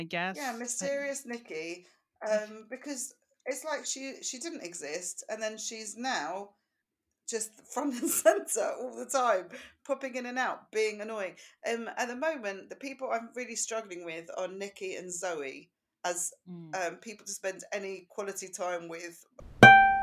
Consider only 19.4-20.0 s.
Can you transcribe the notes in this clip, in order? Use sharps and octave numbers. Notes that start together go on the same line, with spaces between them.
G5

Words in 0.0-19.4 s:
I guess. Yeah, Like, mysterious Nikki. Um, because it's like she she didn't exist, and then she's now just front and center all the time, popping in and out, being annoying. Um, at the moment, the people I'm really struggling with are Nikki and Zoe as mm, um, people to spend any quality time with.